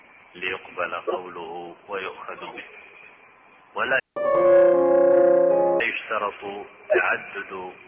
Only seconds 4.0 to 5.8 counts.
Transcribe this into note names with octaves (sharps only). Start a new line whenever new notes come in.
D5
C#5
F3 C5
C#4
F3
G#3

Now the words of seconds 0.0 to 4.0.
ليقبل قوله ويؤخذ به. ولا